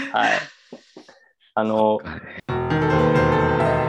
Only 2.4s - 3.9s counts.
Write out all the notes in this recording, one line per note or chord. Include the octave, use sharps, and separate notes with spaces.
E1 F#4
D#3
A4
C5
D#2
B4
E1 C5
A4
E1
B4
E1 E5
D#5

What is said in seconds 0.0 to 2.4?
はい。あの、